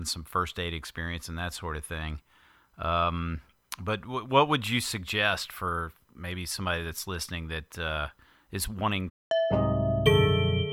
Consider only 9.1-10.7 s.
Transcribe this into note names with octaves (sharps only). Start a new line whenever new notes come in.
E5
C2 G#2 C3 F#3 D#5
F#2 B2 D3 F3 G#4 A4 D7 G7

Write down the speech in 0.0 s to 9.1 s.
some first aid experience and that sort of thing. Um, but w- what would you suggest for maybe somebody that's listening that uh, is wanting